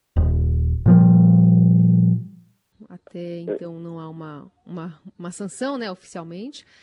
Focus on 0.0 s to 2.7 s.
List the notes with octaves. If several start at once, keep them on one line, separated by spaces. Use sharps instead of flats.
D#1
A#2 F3 G3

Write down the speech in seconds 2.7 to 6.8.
até então não há uma, uma, uma sanção, né, oficialmente,